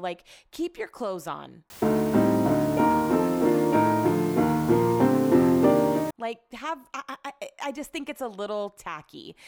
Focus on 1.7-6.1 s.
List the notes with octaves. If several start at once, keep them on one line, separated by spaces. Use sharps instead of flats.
D2 D3 A3 D#4
A2 G3 C4 D#4
D2 D3 A3 D#4
D#2 D#3 A#3 D#4 A#4
F3 C4 D#4 A4
D#3 A#3 D4 F4
A2 A3 D#4 A#4
D3 F3 A3
D#2 D#3 A#3
A#2 F3 A#3
D3 A3 C4 G4 C5
F2 C3 F3 C4 G4
D#3 A#3 D4 G4 D5
D#4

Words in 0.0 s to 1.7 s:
Like keep your clothes on.